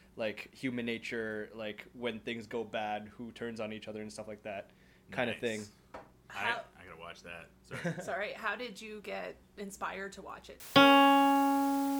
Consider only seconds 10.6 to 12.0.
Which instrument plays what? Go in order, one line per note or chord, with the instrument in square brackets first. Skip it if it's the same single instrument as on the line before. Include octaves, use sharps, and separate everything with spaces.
[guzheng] C#4